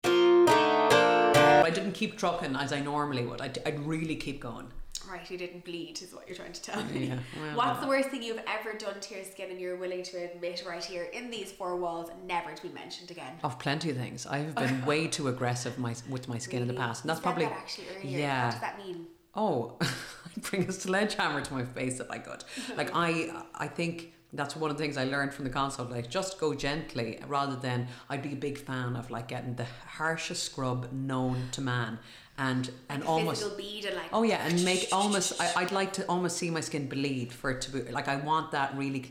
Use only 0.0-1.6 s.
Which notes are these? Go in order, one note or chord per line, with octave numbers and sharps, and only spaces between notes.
F3 A#3 F4
D3 A3 D#4
F3 A#3 D4 A4
D3 F3 A#3 D4